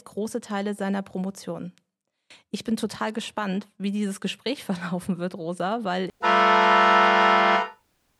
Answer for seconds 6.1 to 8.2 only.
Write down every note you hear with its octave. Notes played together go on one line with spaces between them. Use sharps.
G3 A3 F4 A4 B4 A#5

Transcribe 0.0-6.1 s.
große Teile seiner Promotion. Ich bin total gespannt, wie dieses Gespräch verlaufen wird, Rosa, weil